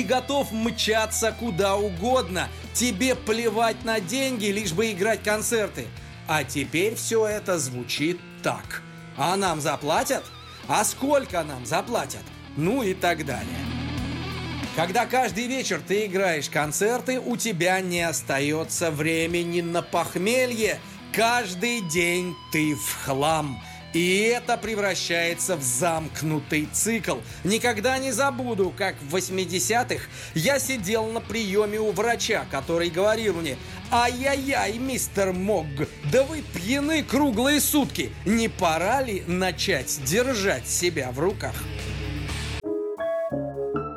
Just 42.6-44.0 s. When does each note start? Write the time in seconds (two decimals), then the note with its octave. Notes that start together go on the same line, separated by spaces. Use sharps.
42.63 D#4 E4 G#4
42.98 E5 C#6 G#6
43.31 C#2 C#4 D5
43.56 G#4
43.74 D2 E6